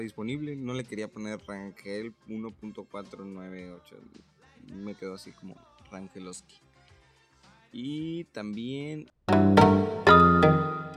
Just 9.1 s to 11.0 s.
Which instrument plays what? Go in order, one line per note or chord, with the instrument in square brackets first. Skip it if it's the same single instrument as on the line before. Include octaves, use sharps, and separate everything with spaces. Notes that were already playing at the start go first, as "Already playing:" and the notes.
[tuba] G2 [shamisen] E3 F#3
[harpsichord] A1 F#5 [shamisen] A3 A#4
[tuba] F2 [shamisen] G#4 D#5 B5 [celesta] D#6 F6 A6
[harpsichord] D#3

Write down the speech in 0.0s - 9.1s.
disponible. No le quería poner Rangel 1.498. Me quedó así como Rangeloski. Y también